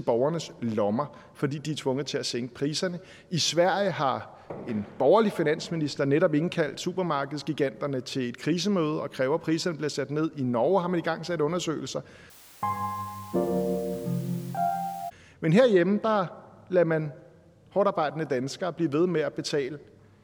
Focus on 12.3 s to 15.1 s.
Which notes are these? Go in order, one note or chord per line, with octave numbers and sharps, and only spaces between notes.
G2 G#5 C6
D2 F#3 C4 F4 A#4 D5
C3 F3
F5 G5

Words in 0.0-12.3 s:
borgernes lommer, fordi de er tvunget til at sænke priserne. I Sverige har en borgerlig finansminister netop indkaldt supermarkedsgiganterne til et krisemøde og kræver, at priserne bliver sat ned. I Norge har man i gang sat undersøgelser.